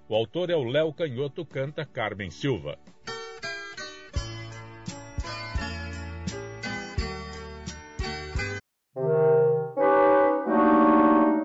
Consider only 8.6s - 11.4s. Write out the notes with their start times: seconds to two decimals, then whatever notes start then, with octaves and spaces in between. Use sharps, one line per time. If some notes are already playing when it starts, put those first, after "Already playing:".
8.97 C3 D#3
9.77 C#4 D#4 G4 B4
10.46 F#3 G3 A3 A#3 D4 D#4